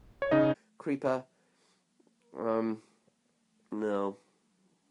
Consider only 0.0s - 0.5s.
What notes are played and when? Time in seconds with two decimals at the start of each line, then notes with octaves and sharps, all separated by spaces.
0.22 C#5
0.31 C#3 D#4 D#5